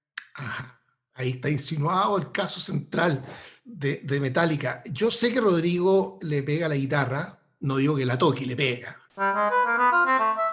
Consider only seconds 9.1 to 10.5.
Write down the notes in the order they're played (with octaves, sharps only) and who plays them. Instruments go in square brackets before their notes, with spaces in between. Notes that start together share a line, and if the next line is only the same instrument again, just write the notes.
[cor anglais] G3
G#3
B4
A#3
B3
F4
C4
A3
E5